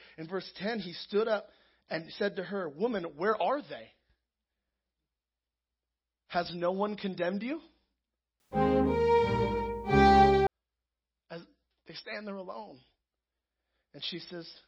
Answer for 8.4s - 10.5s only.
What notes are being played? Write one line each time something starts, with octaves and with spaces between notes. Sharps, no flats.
D#2 D#3 G#3 C4
A#4
A#1 G#2 G3
C#2 C#3 G#3 G4